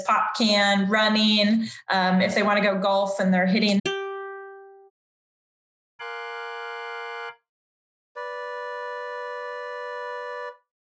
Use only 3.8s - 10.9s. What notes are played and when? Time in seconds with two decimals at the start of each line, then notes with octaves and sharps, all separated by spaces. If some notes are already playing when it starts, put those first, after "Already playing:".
3.86 G4
6.00 A#4 F5 G#5 C6 D6 F#6
8.16 B4 D5